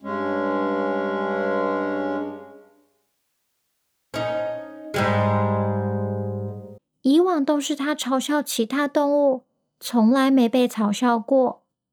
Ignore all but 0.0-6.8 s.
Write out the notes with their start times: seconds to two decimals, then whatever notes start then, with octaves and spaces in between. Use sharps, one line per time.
0.02 G2 G#3 C#4
4.14 C#4 D#4
4.94 G#2 G3 G#3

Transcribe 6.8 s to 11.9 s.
以往都是他嘲笑其他动物，从来没被嘲笑过，